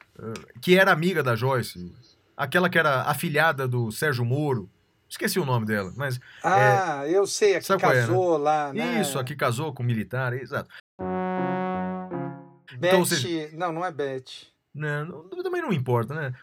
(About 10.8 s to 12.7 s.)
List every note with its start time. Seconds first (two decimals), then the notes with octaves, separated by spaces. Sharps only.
11.00 F#2 F#3
11.37 C#3 F3
11.74 F#2
12.11 C#3 F3